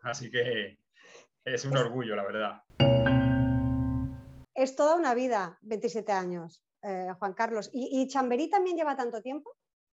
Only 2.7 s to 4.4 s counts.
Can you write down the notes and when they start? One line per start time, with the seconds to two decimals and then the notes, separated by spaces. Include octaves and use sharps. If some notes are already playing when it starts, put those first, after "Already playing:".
2.80 D1 C2 B2 A#3 C#5 F7
3.06 C3 G6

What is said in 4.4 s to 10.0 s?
Es toda una vida, 27 años, eh, Juan Carlos. ¿Y, ¿Y Chamberí también lleva tanto tiempo?